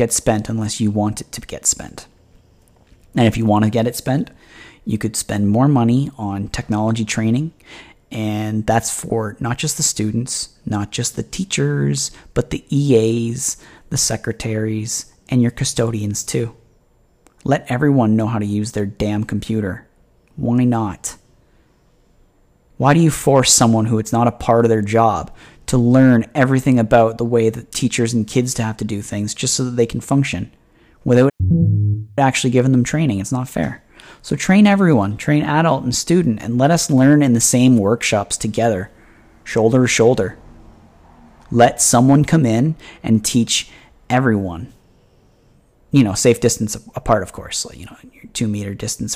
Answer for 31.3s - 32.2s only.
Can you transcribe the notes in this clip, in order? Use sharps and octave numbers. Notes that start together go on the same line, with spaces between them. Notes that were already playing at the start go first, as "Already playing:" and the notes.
F#2
E3
G#2